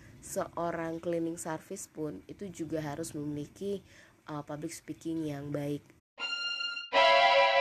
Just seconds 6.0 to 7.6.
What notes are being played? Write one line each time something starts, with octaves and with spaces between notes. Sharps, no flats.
F6
C#5 E5 F5 G5 B5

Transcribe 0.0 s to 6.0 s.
seorang cleaning service pun itu juga harus memiliki uh, public speaking yang baik